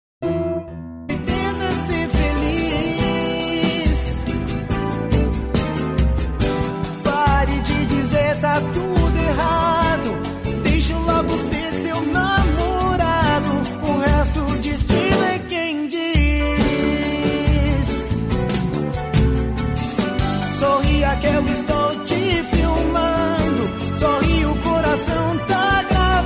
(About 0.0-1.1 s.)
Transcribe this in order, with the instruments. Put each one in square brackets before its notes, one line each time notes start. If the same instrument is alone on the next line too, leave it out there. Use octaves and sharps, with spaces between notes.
[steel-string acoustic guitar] F2 E3 E4 F4 E5
E2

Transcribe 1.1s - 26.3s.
e tenta ser feliz. Pare de dizer tá tudo errado. Deixa logo ser seu namorado. O resto